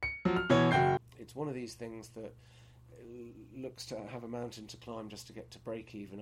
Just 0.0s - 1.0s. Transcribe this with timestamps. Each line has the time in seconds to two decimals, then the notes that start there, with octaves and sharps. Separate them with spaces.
0.03 C#7
0.25 F3 F#3
0.36 F6
0.50 B2 E3 C#5
0.71 F#1 F#4 G5 G6 C7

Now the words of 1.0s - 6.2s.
it's one of these things that looks to have a mountain to climb just to get to break even.